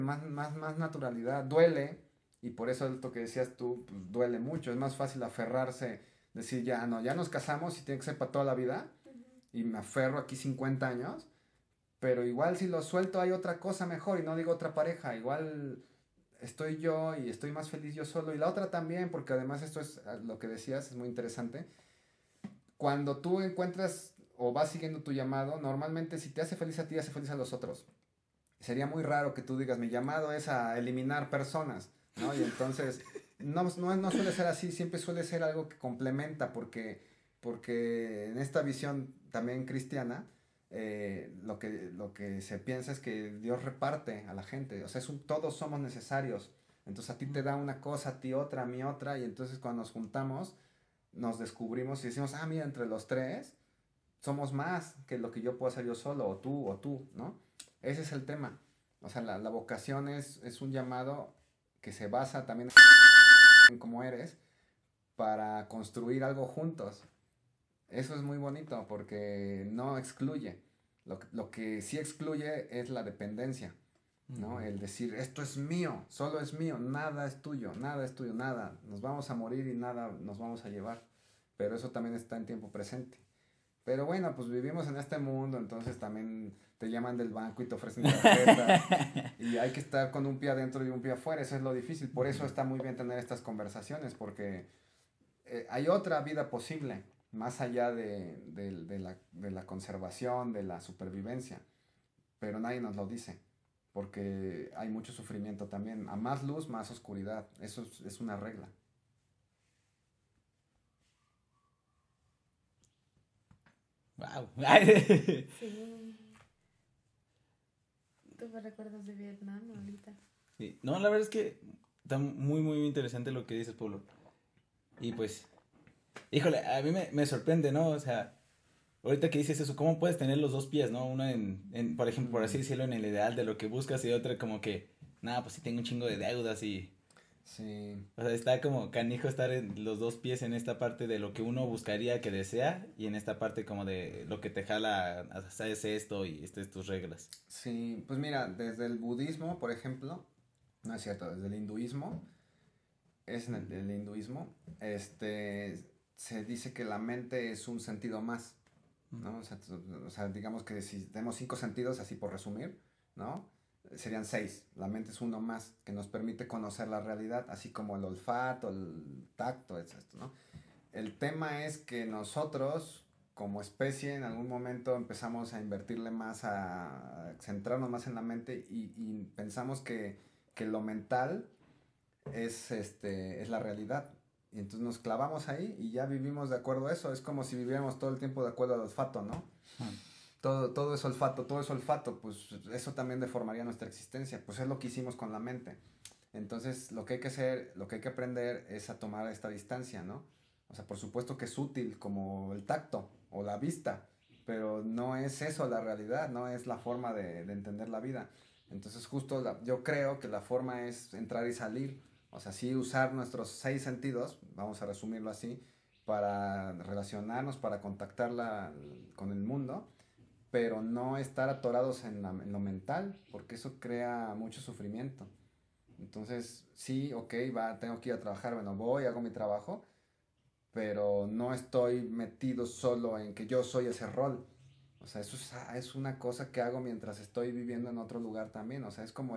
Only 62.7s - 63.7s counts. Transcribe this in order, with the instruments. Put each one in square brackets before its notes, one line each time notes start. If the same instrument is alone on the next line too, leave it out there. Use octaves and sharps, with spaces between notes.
[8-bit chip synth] F#6 A6